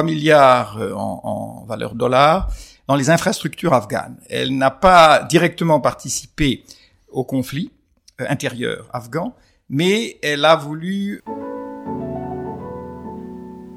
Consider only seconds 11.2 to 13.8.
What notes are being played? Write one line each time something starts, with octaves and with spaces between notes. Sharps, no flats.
A2 A3 C#4 A4 A5
B4 B5
E2 C#3 F#3 A3 A4 A5
E5
F#5
A5
F#4 F#5
E2 B2 F#3 A3 A4 A5
B4 B5
A2 F#3 B3 A4 A5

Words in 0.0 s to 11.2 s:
milliards euh, en, en valeur dollar dans les infrastructures afghanes. Elle n'a pas directement participé au conflit intérieur afghan, mais elle a voulu